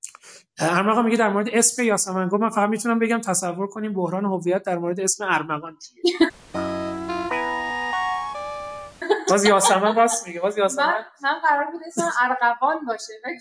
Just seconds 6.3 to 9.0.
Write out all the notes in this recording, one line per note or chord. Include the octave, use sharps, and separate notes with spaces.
F#2 E4 D#5
F4
B3 E4 B4 G#5 A#5
F#5 C#6
D5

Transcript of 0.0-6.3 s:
ارمغان میگه در مورد اسم یاسمن گفت من فقط می‌تونم بگم تصور کنیم بحران هویت در مورد اسم ارمغان چیه.